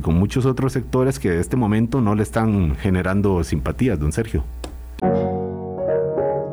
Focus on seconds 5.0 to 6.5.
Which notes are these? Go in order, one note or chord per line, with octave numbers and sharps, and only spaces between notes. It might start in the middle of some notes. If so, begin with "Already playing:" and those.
F#2 F#3 A#3 C#5 F#5
C#5
A#4 D#5
G#4 C#5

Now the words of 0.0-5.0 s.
y con muchos otros sectores que de este momento no le están generando simpatías, don Sergio.